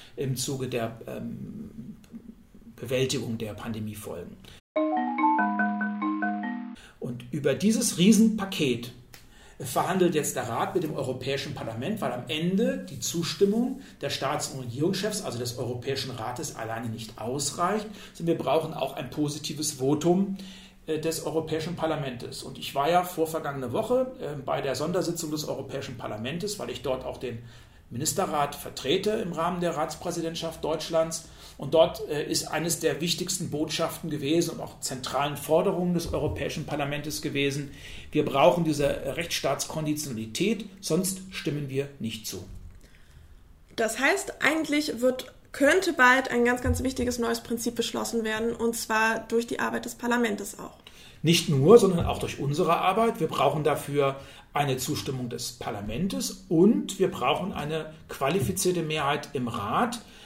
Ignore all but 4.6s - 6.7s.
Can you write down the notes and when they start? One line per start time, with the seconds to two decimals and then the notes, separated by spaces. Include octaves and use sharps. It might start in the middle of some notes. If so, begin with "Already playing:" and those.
4.76 D#4 D#5
4.92 B3 F#5
5.07 G#5
5.18 D#4 A5
5.39 G#3 B5
5.60 G#3
5.81 G#3
6.02 D#4
6.22 G#3
6.43 B3